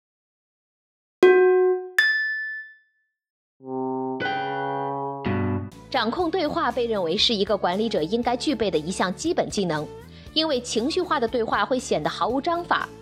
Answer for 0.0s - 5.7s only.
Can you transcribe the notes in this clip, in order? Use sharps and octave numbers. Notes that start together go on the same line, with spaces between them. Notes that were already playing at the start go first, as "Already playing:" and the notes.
F#4
A6
C3
C#3 B4 G5
G2 B2